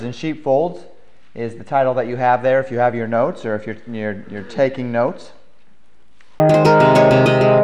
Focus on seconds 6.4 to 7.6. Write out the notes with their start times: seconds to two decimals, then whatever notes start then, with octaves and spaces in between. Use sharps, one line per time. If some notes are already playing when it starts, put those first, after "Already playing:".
Already playing: D#3 G#4
6.49 G#3 C5
6.65 G#3 A#4
6.80 C3
6.95 G#3 C#5
7.11 C3
7.26 C3 D#5
7.41 G#3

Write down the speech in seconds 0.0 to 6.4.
and Sheepfolds is the title that you have there if you have your notes or if you're, you're, you're taking notes.